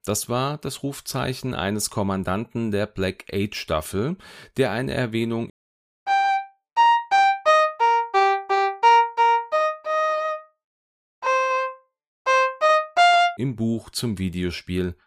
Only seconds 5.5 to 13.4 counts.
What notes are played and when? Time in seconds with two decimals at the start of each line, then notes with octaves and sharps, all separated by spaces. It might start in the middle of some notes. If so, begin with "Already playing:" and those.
6.08 G5
6.77 A#5
7.11 G5
7.46 D#5
7.80 A#4
8.15 G4
8.50 G4
8.83 A#4
9.18 A#4
9.52 D#5
9.86 D#5
11.24 C5
12.27 C5
12.62 D#5
12.97 F5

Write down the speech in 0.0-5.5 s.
das war das Rufzeichen eines Kommandanten der Black Age Staffel, der eine Erwähnung